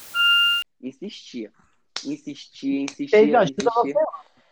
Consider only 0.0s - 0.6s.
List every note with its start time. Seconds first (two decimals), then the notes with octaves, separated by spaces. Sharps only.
0.15 F6